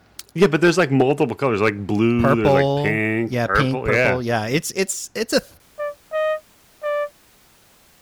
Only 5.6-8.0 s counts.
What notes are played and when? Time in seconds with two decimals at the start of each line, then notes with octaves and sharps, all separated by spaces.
5.78 D5
6.13 D#5
6.83 D5